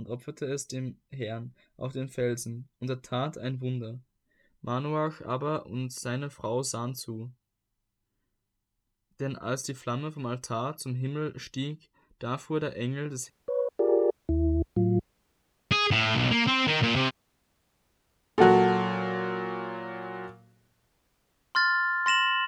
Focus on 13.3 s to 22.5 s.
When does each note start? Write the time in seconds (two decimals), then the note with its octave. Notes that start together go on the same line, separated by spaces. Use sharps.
13.48 B4 C#5
13.79 F4 G4 G#4 A#4 D5
14.29 D#2 E4
14.76 A2 F#3 F4
15.71 G#4
15.91 A2
16.15 B1
16.32 A#3
16.48 C4
16.68 D#3
16.83 A#2
16.95 C3
18.38 A#2 F#3 F#4 A4
21.55 C6 F6 A6
22.06 C6 A#6 E7 F#7